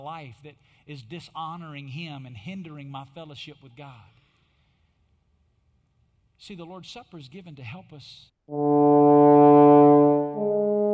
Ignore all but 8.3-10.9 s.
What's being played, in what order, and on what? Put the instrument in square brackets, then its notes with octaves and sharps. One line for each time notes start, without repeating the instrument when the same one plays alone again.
[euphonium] D3
G#3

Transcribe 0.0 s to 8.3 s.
life that is dishonoring Him and hindering my fellowship with God. See, the Lord's Supper is given to help us